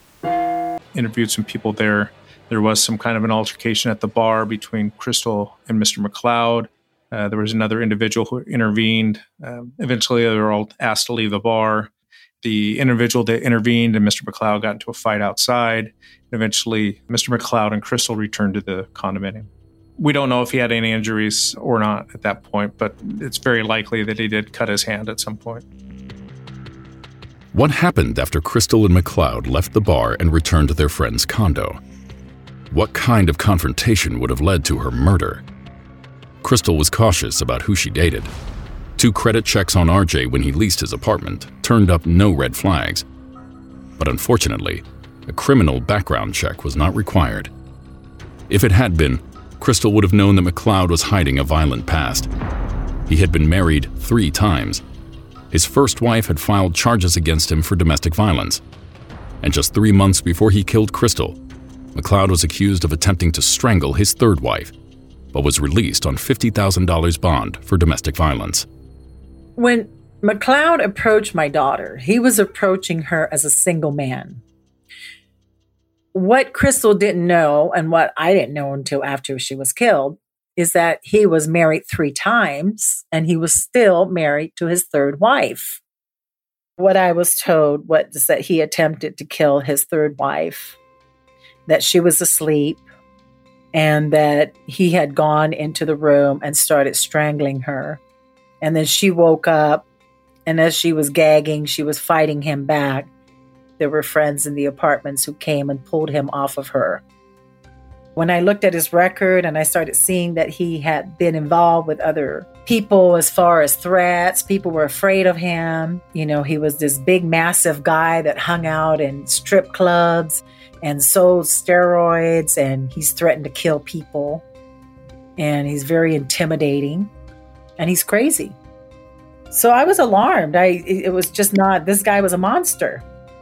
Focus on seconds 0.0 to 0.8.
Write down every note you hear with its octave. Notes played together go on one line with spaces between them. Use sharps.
E3 F5